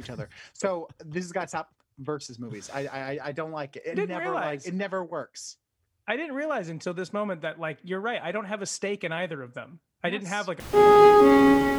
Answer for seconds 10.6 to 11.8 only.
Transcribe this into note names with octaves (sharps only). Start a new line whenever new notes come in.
G#4
C#4